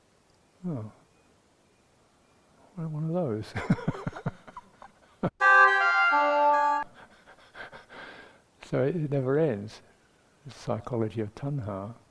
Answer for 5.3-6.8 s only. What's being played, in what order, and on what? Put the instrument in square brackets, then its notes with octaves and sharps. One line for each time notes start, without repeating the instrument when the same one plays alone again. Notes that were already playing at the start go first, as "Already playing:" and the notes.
[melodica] G4 C5 G#5
G5
F5
D4
G#5